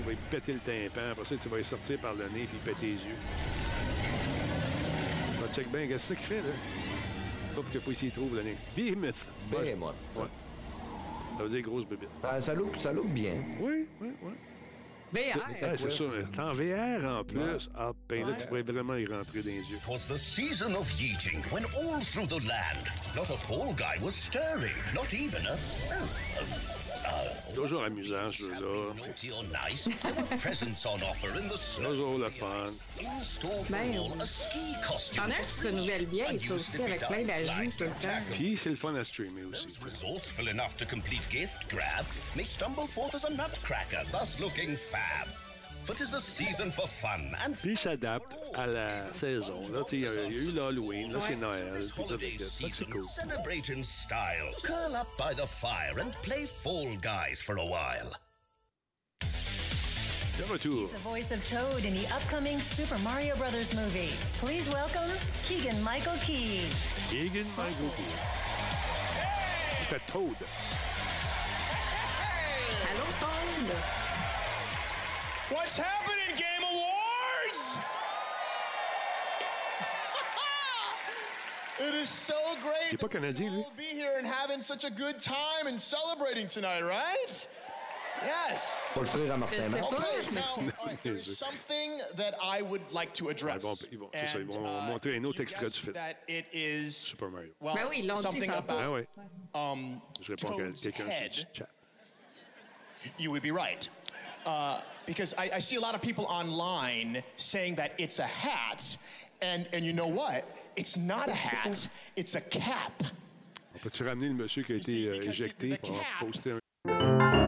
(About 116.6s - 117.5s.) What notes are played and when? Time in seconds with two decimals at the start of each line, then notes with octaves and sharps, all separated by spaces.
116.85 F3 A4
117.00 A2 C3 F#7
117.20 G#5 C6 F6 A6 C7
117.32 C#2 G#2 E4 F#4 F7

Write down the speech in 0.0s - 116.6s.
vas y péter le tympan. Après ça, tu vas y sortir par le nez, puis péter les yeux. Va check bien, qu'est-ce que ça qu'il fait, là? Sauf que pas ici, il trouve le nez. Behemoth. Behemoth. Ouais. Ça veut dire grosse bébite. Ah, ça look, ça look bien. Oui, oui, oui. VR. Ouais, c'est ça. C'est en VR en plus. Ah, ben là, tu vas vraiment y rentrer dans les yeux. Twas the season of yeeting when all through the land not a fall guy was stirring, not even a. Toujours amusant, ce jeu-là. Toujours le fun. Ben. T'en as un qui se renouvelle bien, ça aussi, avec plein d'ajouts tout le temps. Puis c'est le fun à streamer aussi. tu sais. Resourceful enough to complete gift grab may stumble forth as a nutcracker, thus looking fab. For 'tis the season for fun and Puis il s'adapte à la saison. Là, tu il y a il y a eu l'Halloween, là, c'est Noël. Puis tout, tout, holiday tout. Fait que c'est cool. celebrate in style. Curl up by the fire and play Fall Guys for a while. De retour. The voice of Toad in the upcoming Super Mario Brothers movie. Please welcome Keegan Michael Key. Keegan Michael Key. Il fait Toad. Allô, Toad? What's happening, Game Awards? it is so great Il est pas canadien, lui. to be here and having such a good time and celebrating tonight, right? Yes. Pas le frère à Okay, now, all right, Niaiseux. there's something that I would like to address. Ils vont- ils vont- c'est ça, ils And, vont uh, montrer un autre you extrait du film. That it is Super Mario. well, Ben oui, ils dit something about Ah ouais. um, Je réponds à Toad's quelqu'un sur head. le chat. you would be right. Uh, because I, I see a lot of people online saying that it's a hat, and, and you know what? It's not a hat, it's a cap. On peut-tu ramener le monsieur qui a été euh, Because éjecté the pour poster un